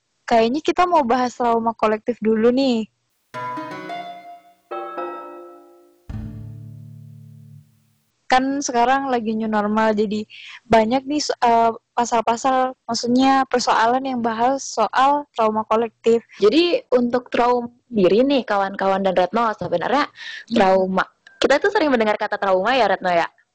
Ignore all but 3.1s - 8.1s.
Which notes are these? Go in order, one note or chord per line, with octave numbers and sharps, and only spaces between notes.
B2
D#4
F#3
F5
F4 A#4 D5 G5 C#6 E6
D4 F4 C5 F5 A#5 E6
A2 D3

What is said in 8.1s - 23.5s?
Kan sekarang lagi new normal jadi banyak nih uh, pasal-pasal maksudnya persoalan yang bahas soal trauma kolektif. Jadi untuk trauma diri nih kawan-kawan dan Retno sebenarnya trauma kita tuh sering mendengar kata trauma ya Retno ya?